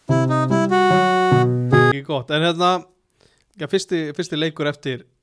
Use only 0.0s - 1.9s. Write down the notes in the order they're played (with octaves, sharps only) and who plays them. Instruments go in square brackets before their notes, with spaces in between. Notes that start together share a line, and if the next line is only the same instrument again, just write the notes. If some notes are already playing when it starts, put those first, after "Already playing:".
[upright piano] C3 [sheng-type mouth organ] E4
[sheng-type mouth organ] D#4
[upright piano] G3 [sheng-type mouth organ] E4
[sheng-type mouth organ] F#4
[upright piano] F#3
B2
[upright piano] B2 [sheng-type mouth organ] G#4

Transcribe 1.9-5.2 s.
ekki gott. En hérna, já, fyrsti, fyrsti leikur eftir,